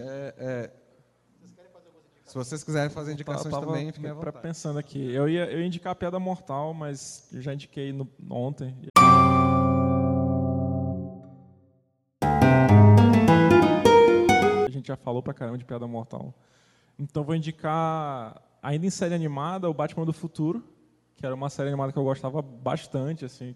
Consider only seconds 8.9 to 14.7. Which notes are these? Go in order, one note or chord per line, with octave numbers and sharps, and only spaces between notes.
F#2 C3 D6
D2
C3
G#2
A#3
A3
E3
F4
D#4
A#4
F4
F#5
G#4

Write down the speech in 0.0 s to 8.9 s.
é- é, se vocês quiserem fazer indicações tava também, fiquem à vontade. pensando aqui. Eu ia, eu ia indicar a Piada Mortal, mas eu já indiquei no- ontem e